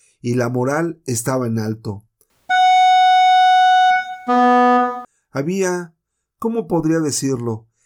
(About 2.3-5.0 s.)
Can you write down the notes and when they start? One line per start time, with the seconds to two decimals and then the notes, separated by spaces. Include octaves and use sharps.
2.50 F#5
4.28 B3